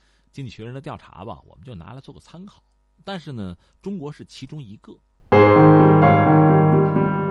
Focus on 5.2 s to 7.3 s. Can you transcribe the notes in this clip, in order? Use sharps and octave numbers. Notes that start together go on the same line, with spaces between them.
G#2 G#4 C5
D#3
G3
G#2 C#5 F5
D#3
G3
G3
G3